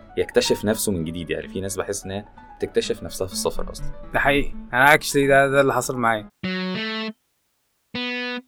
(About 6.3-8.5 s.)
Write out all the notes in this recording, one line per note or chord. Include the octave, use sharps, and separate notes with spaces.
F#3
A3
B3